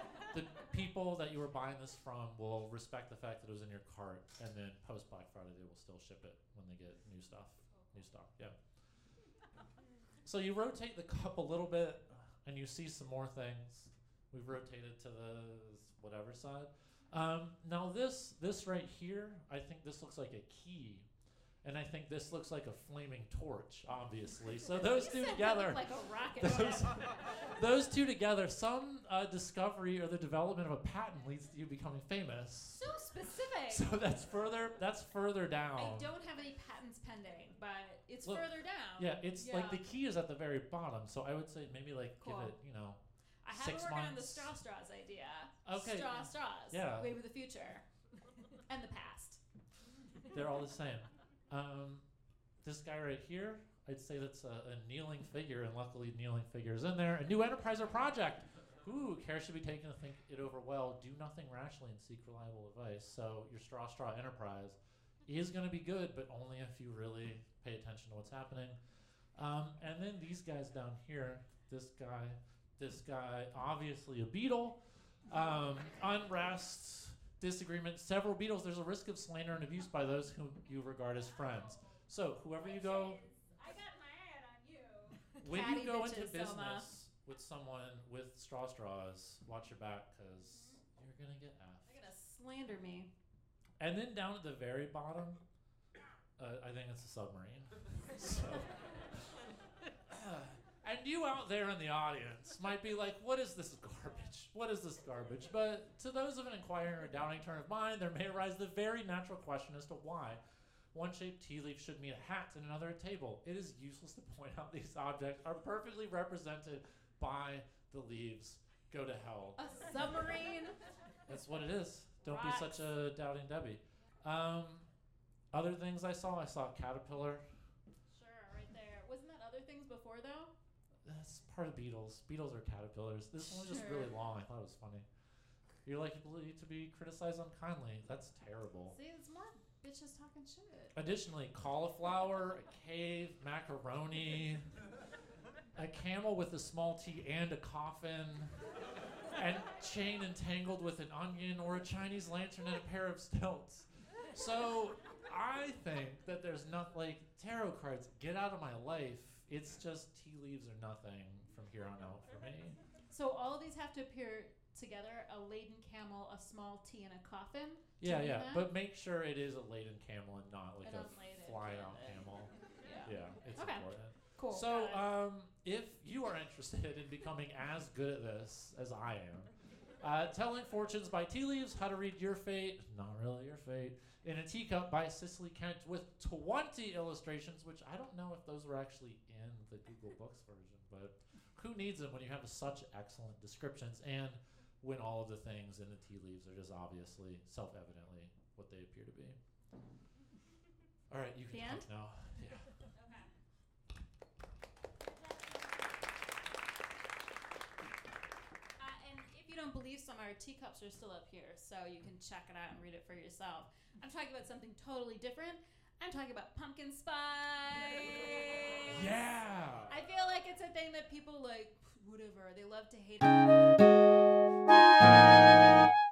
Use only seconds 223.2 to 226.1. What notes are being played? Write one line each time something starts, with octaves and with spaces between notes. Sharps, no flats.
C#3 D#4 G5
D#5
G#3 F#4 D#5
D#4 F4 D#5 G#5
A2 F3 A#3 F#5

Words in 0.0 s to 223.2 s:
the people that you were buying this from will respect the fact that it was in your cart, and then post Black Friday they will still ship it when they get new stuff, new stock. Yeah. So you rotate the cup a little bit, and you see some more things. We've rotated to the whatever side. Um, now this this right here, I think this looks like a key, and I think this looks like a flaming torch. Obviously, so those two together, like a rocket. Those- those two together, some uh, discovery or the development of a patent leads to you becoming famous. so specific. So that's further that's further down. I don't have any patents pending, but it's Look, further down. Yeah, it's like the key is at the very bottom. So I would say maybe like Cool. give it, you know, I have been working on the straw straws idea. Okay. Straw straws. Yeah. Wave of the future. and the past. they're all the same. Um, this guy right here, I'd say that's a, a kneeling figure, and luckily kneeling figures in there. A new enterprise or project. Ooh, care should be taken to think it over well. Do nothing rashly and seek reliable advice. So your straw straw enterprise is going to be good, but only if you really pay attention to what's happening. Um, and then these guys down here, this guy, this guy, obviously a beetle. Um, unrest, disagreement, several beetles. There's a risk of slander and abuse by those whom you regard as friends. So whoever you go, I got my eye on you. when Catty you go into bitches, business Selma. with someone with straw straws, watch your back because you're gonna get asked. They're effed. gonna slander me. And then down at the very bottom, uh, I think it's a submarine. so, and you out there in the audience might be like, "What is this garbage? What is this garbage?" But to those of an inquiring or doubting turn of mind, there may arise the very natural question as to why. One shaped tea leaf should mean a hat and another a table. It is useless to point out these objects are perfectly represented by the leaves. Go to hell. A submarine. That's what it is. Don't Rocks. be such a doubting Debbie. Um, other things I saw, I saw a caterpillar. sure, right there. Wasn't that other things before though? That's part of beetles. Beetles are caterpillars. This one was just really long. I thought it was funny. You're likely to be criticized unkindly. That's terrible. See, it's more bitches talking shit. Additionally, cauliflower, a cave, macaroni, a camel with a small T and a coffin, and chain entangled with an onion, or a Chinese lantern and a pair of stilts. So I think that there's not like tarot cards. Get out of my life. It's just tea leaves or nothing from here on out for me. So all of these have to appear together: a laden camel, a small tea, and a coffin. Yeah, yeah, that? but make sure it is a laden camel and not like An a unladen flying out camel. camel. Yeah. Yeah, it's Okay. important. Cool. So, um, if you are interested in becoming as good at this as I am, uh, Telling Fortunes by Tea Leaves, How to Read Your Fate, not really your fate, in a Teacup by Cicely Kent with 20 illustrations, which I don't know if those were actually in the Google Books version, but who needs them when you have such excellent descriptions and when all of the things in the tea leaves are just obviously, self evidently, what they appear to be. All right, you can talk now. Yeah. You don't believe some, our teacups are still up here, so you can check it out and read it for yourself. I'm talking about something totally different. I'm talking about pumpkin spice. Yeah. I feel like it's a thing that people like, whatever, they love to hate